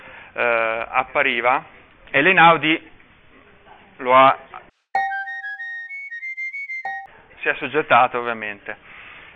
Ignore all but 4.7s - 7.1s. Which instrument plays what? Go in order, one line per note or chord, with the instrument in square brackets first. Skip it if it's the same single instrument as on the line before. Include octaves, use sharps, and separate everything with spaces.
[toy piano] G5 [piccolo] A#6
[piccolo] G6
A#6
G#6
A#6
C#7
A#6
C7
C7
C#7
C7
[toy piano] G5 [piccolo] A#6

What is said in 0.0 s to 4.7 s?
eh, appariva. E l'Einaudi lo ha,